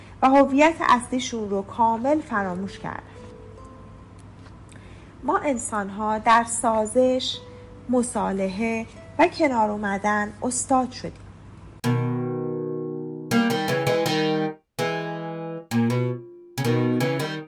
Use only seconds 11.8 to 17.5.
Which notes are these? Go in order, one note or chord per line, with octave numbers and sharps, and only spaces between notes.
B2 D#3
G3 A#3
D#3 G3
C#3 E3
E3 G#3
D#3 G3
E3 G#3
A#2
B2
C#3
B2 D#3
C#3 E3
D#3 G3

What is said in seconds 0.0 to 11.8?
و هویت اصلیشون رو کامل فراموش کردن ما انسان ها در سازش، مصالحه و کنار اومدن استاد شدیم.